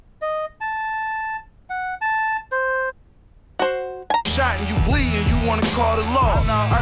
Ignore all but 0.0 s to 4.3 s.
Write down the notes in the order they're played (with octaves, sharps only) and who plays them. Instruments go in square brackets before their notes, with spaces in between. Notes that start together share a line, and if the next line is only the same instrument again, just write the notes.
[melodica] D#5
A5
F#5
A5
C5
[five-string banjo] F#4 C5
G#5 A#5